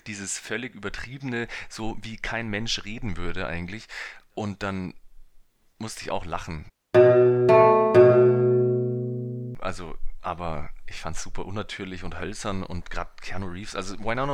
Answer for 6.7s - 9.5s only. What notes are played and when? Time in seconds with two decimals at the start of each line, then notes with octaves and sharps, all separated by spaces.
6.94 B2
7.49 A3
7.94 B2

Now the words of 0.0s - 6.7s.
dieses völlig übertriebene, so wie kein Mensch reden würde eigentlich. Und dann musste ich auch lachen.